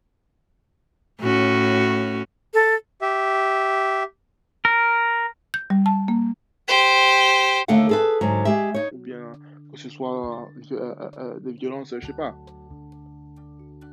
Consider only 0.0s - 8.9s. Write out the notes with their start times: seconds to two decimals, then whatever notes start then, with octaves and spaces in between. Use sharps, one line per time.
1.20 A2 C#4 F#4
2.54 A4
3.02 G4 E5
4.65 A#4
5.54 G6
5.70 G3
5.86 A5
6.08 A#3
6.68 G4 C5
7.68 D#2 D3 A3 A4 F5 F#5
7.89 G#4 A4 B4
8.21 G#2 D3 F#3
8.45 G#3 G4 E5
8.74 D#4 C#5